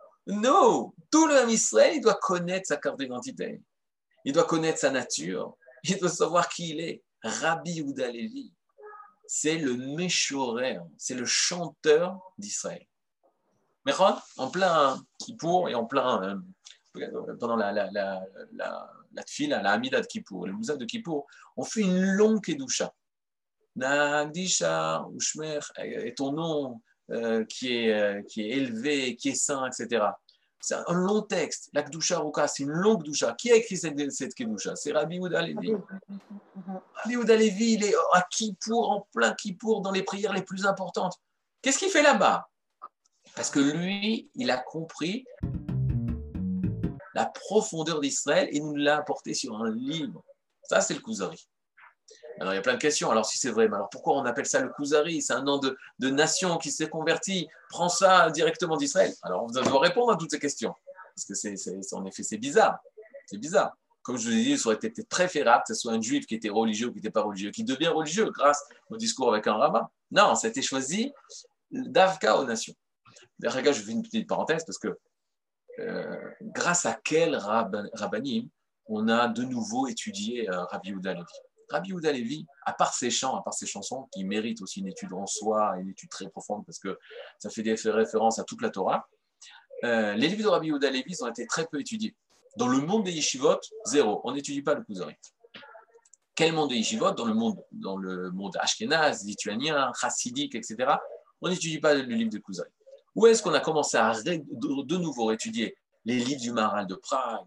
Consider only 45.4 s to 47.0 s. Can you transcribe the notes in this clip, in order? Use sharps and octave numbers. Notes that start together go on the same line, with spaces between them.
C#3
D3
C2
A#2
D2
F#2
A1
C#3